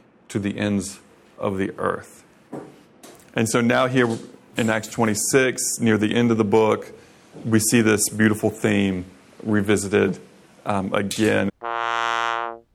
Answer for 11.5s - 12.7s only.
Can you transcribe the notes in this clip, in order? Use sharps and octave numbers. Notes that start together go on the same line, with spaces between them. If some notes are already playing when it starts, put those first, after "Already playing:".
A#2